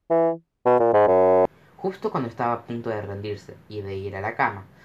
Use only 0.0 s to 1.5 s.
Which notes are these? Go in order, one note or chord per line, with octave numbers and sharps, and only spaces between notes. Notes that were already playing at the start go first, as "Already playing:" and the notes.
E3
B2
A#2
G#2
F#2